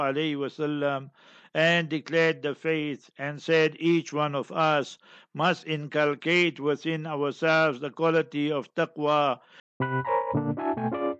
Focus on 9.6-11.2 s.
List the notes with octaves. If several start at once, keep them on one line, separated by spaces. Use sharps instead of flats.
C3 G4 B5 F#6
A#4 C5 C#5 G#5 A#5 B5
A#2 D3 A#3 D4
D4 E4 F#4 E5 G#5 A5
B2 A3 G5 G#5
C#4 F4 G#4 D5